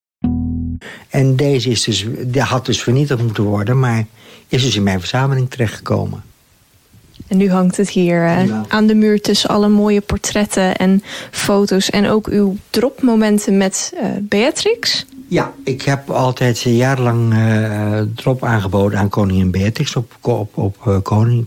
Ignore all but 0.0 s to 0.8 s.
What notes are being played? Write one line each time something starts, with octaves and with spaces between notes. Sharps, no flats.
E1 B3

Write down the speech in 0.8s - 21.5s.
En deze is dus, die had dus vernietigd moeten worden, maar is dus in mijn verzameling terechtgekomen. En nu hangt het hier eh, Ja. aan de muur tussen alle mooie portretten en foto's. En ook uw dropmomenten met eh, Beatrix. Ja, ik heb altijd jarenlang eh drop aangeboden aan koningin Beatrix op, op, op koning,